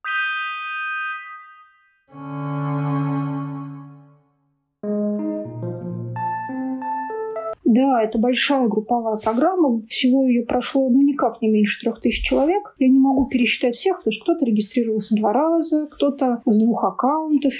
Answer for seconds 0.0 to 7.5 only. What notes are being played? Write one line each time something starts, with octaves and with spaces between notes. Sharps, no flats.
D#6 G6 B6 D#7 G7
D3 C#4
G#3
D#4
A#2
F3
A#2
A5
C4
A5
A4
E5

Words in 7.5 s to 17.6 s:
Да, это большая групповая программа. Всего ее прошло, ну, никак не меньше трех тысяч человек. Я не могу пересчитать всех, потому что кто-то регистрировался два раза, кто-то с двух аккаунтов